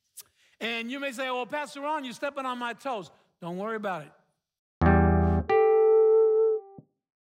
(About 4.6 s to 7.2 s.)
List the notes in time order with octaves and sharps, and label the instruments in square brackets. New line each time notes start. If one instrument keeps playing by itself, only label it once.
[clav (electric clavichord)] E2 G3
[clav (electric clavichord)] G4 [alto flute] A4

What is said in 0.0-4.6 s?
And you may say, well, Pastor Ron, you're stepping on my toes. Don't worry about it.